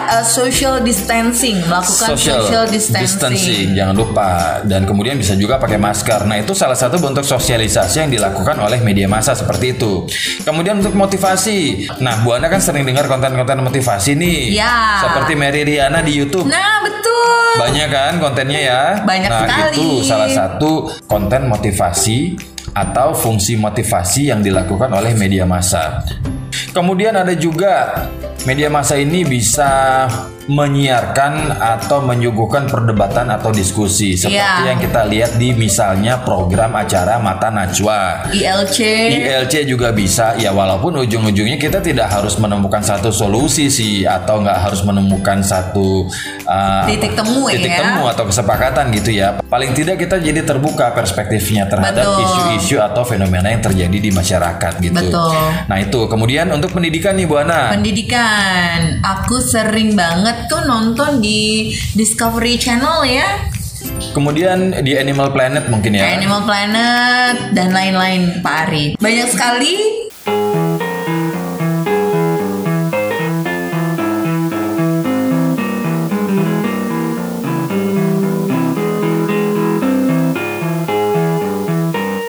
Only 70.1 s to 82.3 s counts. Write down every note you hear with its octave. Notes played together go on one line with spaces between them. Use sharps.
G#2 G#4
E3
F2 A#4
E3
F2
E3
G2 G#4
E3
G2
E3
G#2 C5
A#4
E3
F2 F4
E3
G#2 E4
E3
G#2 E4
E3
G#2 C4
E3
G2 A#3
E3
G2 G#3
G3
E3
G#3
G2 A#3
E3
F2
C#3 E3
G#2 G3
E3
E2
C3 E3
E2 G#3
E3
E2 G#3
E3
G2 C4
E3
G#2 F4
E3
G#2 G#4
E3
G2
E3
G2 A#4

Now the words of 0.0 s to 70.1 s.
eh, social distancing, melakukan social, distancing. jangan lupa dan kemudian bisa juga pakai masker nah itu salah satu bentuk sosialisasi yang dilakukan oleh media massa seperti itu kemudian untuk motivasi nah Bu Ana kan sering dengar konten-konten motivasi nih Ya. seperti Mary Riana di YouTube Nah, betul. banyak kan kontennya ya Banyak nah sekali. itu salah satu konten motivasi atau fungsi motivasi yang dilakukan oleh media massa kemudian ada juga media massa ini bisa menyiarkan atau menyuguhkan perdebatan atau diskusi seperti Ya. yang kita lihat di misalnya program acara Mata Najwa ILC. ILC juga bisa ya walaupun ujung-ujungnya kita tidak harus menemukan satu solusi sih atau nggak harus menemukan satu uh, Titik temu titik ya. temu atau kesepakatan gitu ya paling tidak kita jadi terbuka perspektifnya terhadap isu-isu atau fenomena yang terjadi di masyarakat gitu Betul. nah itu kemudian untuk pendidikan nih Bu Ana? Pendidikan, aku sering banget tuh nonton di Discovery Channel ya, kemudian di Animal Planet mungkin ya? Animal Planet dan lain-lain Pak Ari. Banyak sekali